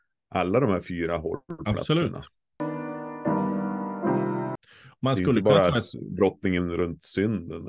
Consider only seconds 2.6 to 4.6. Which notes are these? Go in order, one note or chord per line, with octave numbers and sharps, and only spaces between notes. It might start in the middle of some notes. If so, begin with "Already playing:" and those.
Already playing: D#3 B3 D4
G2 D#3 B3 D4
C3 D#3 G3 C4 F4